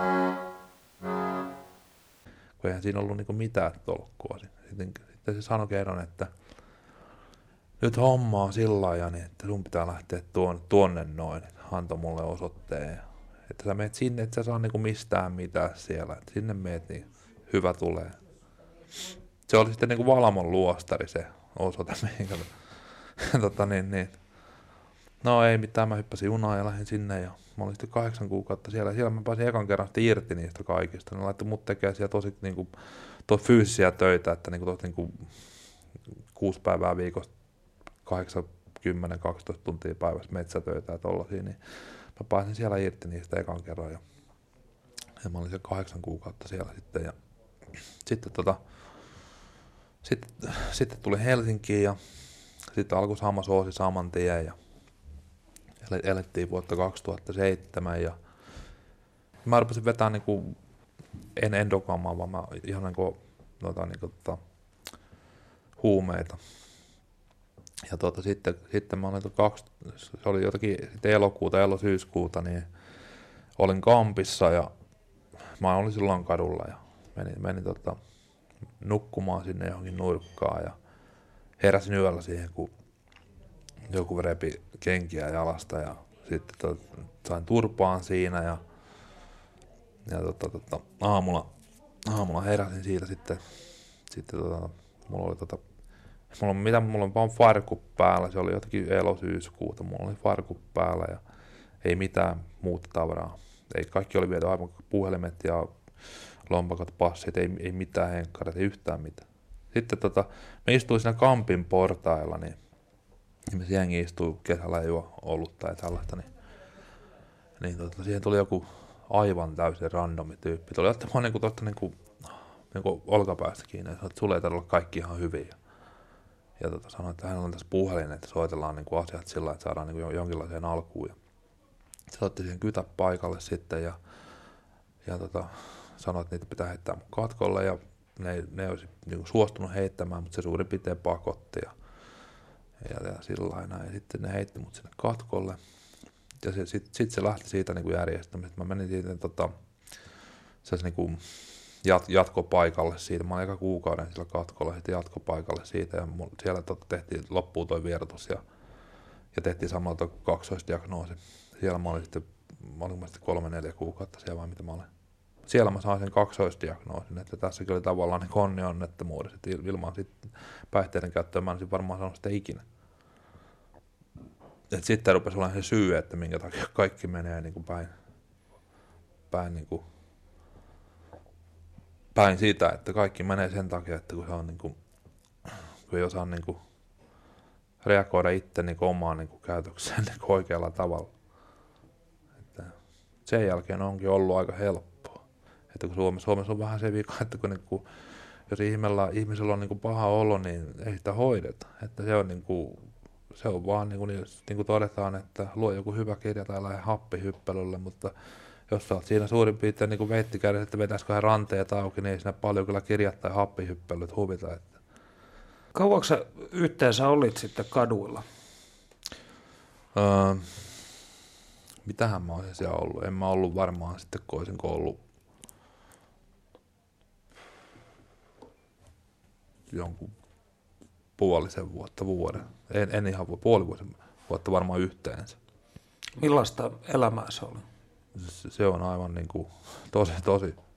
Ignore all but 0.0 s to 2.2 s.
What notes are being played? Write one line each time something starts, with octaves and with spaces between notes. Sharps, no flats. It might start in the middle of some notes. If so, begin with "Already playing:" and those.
Already playing: F#2 F#3 C#4
F#2 C#3 F#3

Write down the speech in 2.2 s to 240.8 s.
kun eihän siinä ollut niin kuin mitään tolkkua. Sitten, sitten se sanoi kerran, että nyt homma on sillä lailla, niin että sun pitää lähteä tuonne, tuonne noin, että antoi mulle osoitteen. Että sä meet sinne, että sä saa niinku mistään mitään siellä, että sinne meet, niin hyvä tulee. Se oli sitten niinku Valamon luostari se osoite, mihinkä tota, niin, niin. No ei mitään, mä hyppäsin junaan ja lähdin sinne ja mä olin sitten kahdeksan kuukautta siellä. Siellä mä pääsin ekan kerran irti niistä kaikista. Ne laittoi mut tekemään siellä tosi niinku, to fyysisiä töitä, että niinku, tos, niinku, kuusi päivää viikosta 8, 10, 12 tuntia päivässä metsätöitä ja tollasia, niin mä pääsin siellä irti niistä ekan kerran ja, ja mä olin se kahdeksan kuukautta siellä sitten ja sitten tota, sitten, sitten tuli Helsinkiin ja sitten alkoi sama soosi saman tien ja elettiin vuotta 2007 ja mä rupesin vetää niinku, en endokamaa, vaan mä ihan niinku, noita, niinku, tota, huumeita. Ja tuota, sitten, sitten mä olin kaksi, se oli jotakin sitten elokuuta, elosyyskuuta, niin olin kampissa ja mä olin silloin kadulla ja menin, menin tota, nukkumaan sinne johonkin nurkkaan ja heräsin yöllä siihen, kun joku repi kenkiä jalasta ja sitten to, sain turpaan siinä ja, ja tota, tota, aamulla, aamulla heräsin siitä sitten, sitten tota, mulla oli tota, Mulla on, mitä, mulla on vaan farkku päällä, se oli jotakin elosyyskuuta, mulla oli farkku päällä ja ei mitään muuta tavaraa. Ei, kaikki oli viety aivan puhelimet ja lompakot, passit, ei, ei mitään henkkareita, ei yhtään mitään. Sitten tota, me istuin siinä kampin portailla, niin, niin me jengi istui kesällä ei juo ollut tai tällaista, niin, niin tota, siihen tuli joku aivan täysin randomi tyyppi. Tuli ottamaan niinku tosta niinku, niinku olkapäästä kiinni ja sanoi, että sulle ei olla kaikki ihan hyviä ja tota, sanoi, että hänellä on tässä puhelin, että soitellaan niin kuin asiat sillä että saadaan niin kuin jonkinlaiseen alkuun. Ja se otti siihen kytä paikalle sitten ja, ja tota, sanoi, että niitä pitää heittää mun katkolle ja ne, ne olisi niin suostunut heittämään, mutta se suurin piirtein pakotti ja, ja, ja sillä lailla. Ja sitten ne heitti mut sinne katkolle. Ja sitten sit se lähti siitä niin kuin järjestämisestä. Mä menin siitä tota, niin kuin, jat, jatkopaikalle siitä. Mä olin aika kuukauden sillä katkolla sitten jatkopaikalle siitä ja siellä tot, tehtiin loppuun toi vierotus ja, ja tehtiin samalla kaksoisdiagnoosi. Siellä mä olin sitten, mä olin sitten kolme neljä kuukautta siellä vai mitä mä olin. Siellä mä sain sen kaksoisdiagnoosin, että tässäkin oli tavallaan ne konni onnettomuudessa, että ilman sitten päihteiden käyttöä mä olisin varmaan sanonut sitä ikinä. Et sitten rupesi olemaan se syy, että minkä takia kaikki menee niin kuin päin, päin niin kuin päin siitä, että kaikki menee sen takia, että kun se on niin kuin, kun ei osaa niin kuin reagoida itse niin kuin omaan niin kuin käytökseen niin kuin oikealla tavalla. Että sen jälkeen onkin ollut aika helppoa. Että kun Suomessa, Suomessa on vähän se vika, että kun, niin kuin, jos ihmisellä, ihmisellä on niin kuin paha olo, niin ei sitä hoideta. Että se on, niin kuin, se on vaan niin kuin, niin kuin todetaan, että luo joku hyvä kirja tai lähde happihyppelylle, mutta jos sä oot siinä suurin piirtein niin veitti kädessä, että vetäisikö hän ranteet auki, niin ei siinä paljon kyllä kirjat tai happihyppelyt huvita. Että. Kauanko sä yhteensä olit sitten kaduilla? Öö, mitähän mä olisin siellä ollut? En mä ollut varmaan sitten, kun olisin ollut jonkun puolisen vuotta vuoden. En, en ihan puoli vuotta varmaan yhteensä. Millaista elämää se oli? se on aivan niin kuin tosi, tosi,